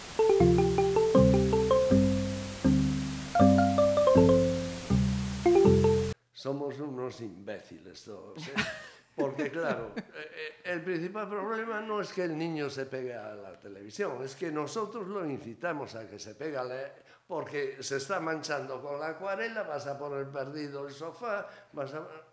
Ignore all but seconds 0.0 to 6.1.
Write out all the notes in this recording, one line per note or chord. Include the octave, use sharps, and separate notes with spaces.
A4
G4
D2 C3 F3 F4
G4
G4
A4
D2 C3 G3 C4 C5
G4
A4
C5
A1 G2 G3 C4
D2 D3 G3 C4
F5
G2 G3 C4 D5
F5
D5
D5
C5
A1 G2 F3 C4 A4
C5
D2 C3 G3
F4
G4
F2 C3 G3 A4
A4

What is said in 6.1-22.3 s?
somos unos imbéciles todos. ¿eh? Porque claro, eh, eh, el principal problema no es que el niño se pegue a la televisión, es que nosotros lo incitamos a que se pegue a la, porque se está manchando con la acuarela, vas a poner perdido el sofá, vas a...